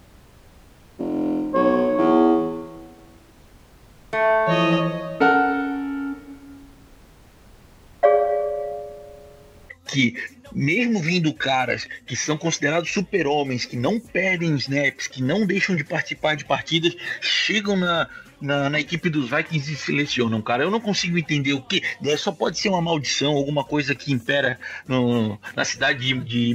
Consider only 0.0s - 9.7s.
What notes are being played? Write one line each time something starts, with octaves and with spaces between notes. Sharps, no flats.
F1
B1 C#5
E2
A3
E3 F3 C#5 D#5 D#6
C#4 A4 A#4 F#5
G#4 C#5 D5 F5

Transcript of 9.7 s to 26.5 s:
que mesmo vindo caras que são considerados super-homens, que não perdem snaps, que não deixam de participar de partidas, chegam na, na, na, equipe dos Vikings e selecionam, cara. Eu não consigo entender o que. É, só pode ser uma maldição, alguma coisa que impera no, na cidade de, de,